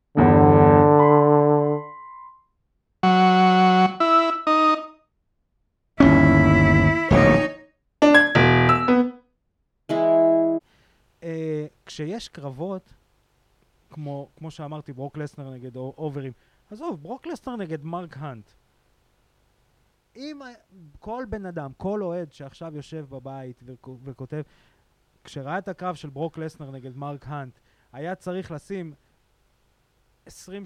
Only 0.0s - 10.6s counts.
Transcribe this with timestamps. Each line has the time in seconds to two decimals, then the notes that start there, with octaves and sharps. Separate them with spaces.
0.17 G1 E2 G2 D3
0.99 B5 C6
3.03 F#3
4.00 E4
4.47 D#4
6.00 G1 D#2 C#4 E4
7.10 D1 A#1 B2 D#4 C#5
8.02 D4
8.14 G#6
8.35 E1
8.69 E6
8.88 B3
9.89 E3 G#3 E4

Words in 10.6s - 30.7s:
אה, כשיש קרבות, כמו, כמו שאמרתי, ברוק לסנר נגד או- אוברים, עזוב, ברוק לסנר נגד מרק האנט. אם כל בן אדם, כל אוהד שעכשיו יושב בבית וכ- וכותב, כשראה את הקרב של ברוק לסנר נגד מרק האנט, היה צריך לשים 20